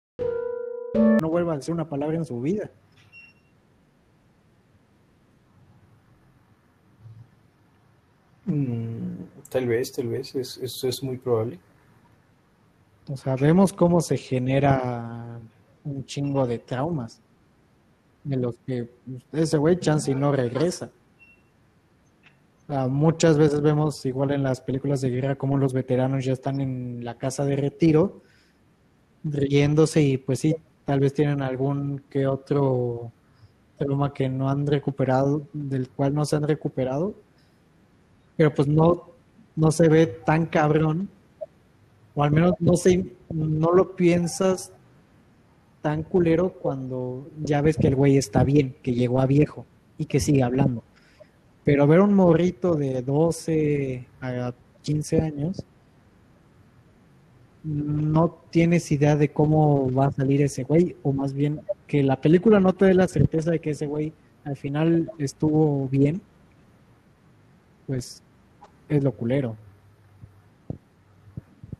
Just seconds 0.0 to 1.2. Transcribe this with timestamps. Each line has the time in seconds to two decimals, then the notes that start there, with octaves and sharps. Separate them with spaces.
0.19 A#4 B4
0.95 A3 A4 A#4 C#5 D5